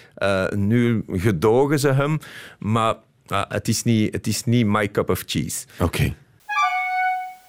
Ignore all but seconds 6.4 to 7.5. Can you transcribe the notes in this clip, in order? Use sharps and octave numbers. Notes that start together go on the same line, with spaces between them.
G#5
D6
F#5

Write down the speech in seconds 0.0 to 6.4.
Eh, nu gedogen ze hem, maar ah, het, is niet, het is niet my cup of cheese. Oké.